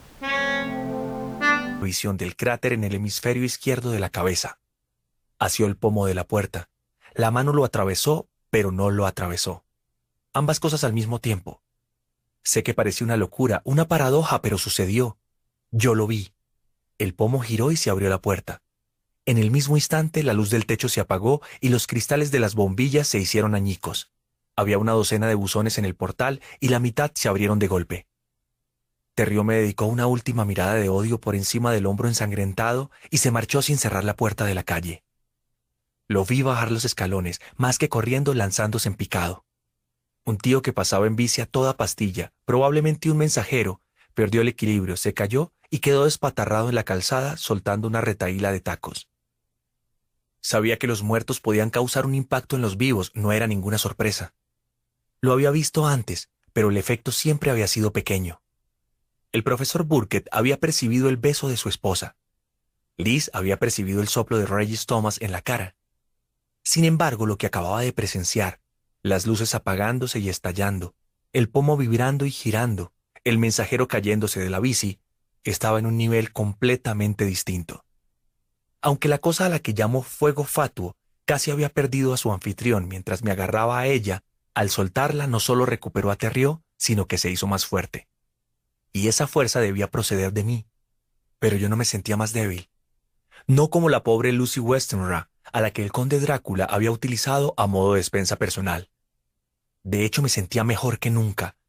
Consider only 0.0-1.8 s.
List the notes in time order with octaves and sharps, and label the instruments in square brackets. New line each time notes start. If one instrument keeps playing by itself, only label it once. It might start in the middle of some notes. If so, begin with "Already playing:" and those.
[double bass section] C3 F3 A3 C4 [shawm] C#4
[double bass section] D3 G3 B3 [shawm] D4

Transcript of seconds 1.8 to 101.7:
visión del cráter en el hemisferio izquierdo de la cabeza. Asió el pomo de la puerta. La mano lo atravesó, pero no lo atravesó. Ambas cosas al mismo tiempo. Sé que parecía una locura, una paradoja, pero sucedió. Yo lo vi. El pomo giró y se abrió la puerta. En el mismo instante la luz del techo se apagó y los cristales de las bombillas se hicieron añicos. Había una docena de buzones en el portal y la mitad se abrieron de golpe. Terrio me dedicó una última mirada de odio por encima del hombro ensangrentado y se marchó sin cerrar la puerta de la calle. Lo vi bajar los escalones, más que corriendo lanzándose en picado. Un tío que pasaba en bici a toda pastilla, probablemente un mensajero, perdió el equilibrio, se cayó y quedó despatarrado en la calzada soltando una retaíla de tacos. Sabía que los muertos podían causar un impacto en los vivos, no era ninguna sorpresa. Lo había visto antes, pero el efecto siempre había sido pequeño. El profesor Burkett había percibido el beso de su esposa. Liz había percibido el soplo de Regis Thomas en la cara. Sin embargo, lo que acababa de presenciar, las luces apagándose y estallando, el pomo vibrando y girando, el mensajero cayéndose de la bici, estaba en un nivel completamente distinto. Aunque la cosa a la que llamo fuego fatuo casi había perdido a su anfitrión mientras me agarraba a ella, al soltarla no solo recuperó a Terrió, sino que se hizo más fuerte. Y esa fuerza debía proceder de mí. Pero yo no me sentía más débil. No como la pobre Lucy Westenra, a la que el conde Drácula había utilizado a modo de despensa personal. De hecho, me sentía mejor que nunca,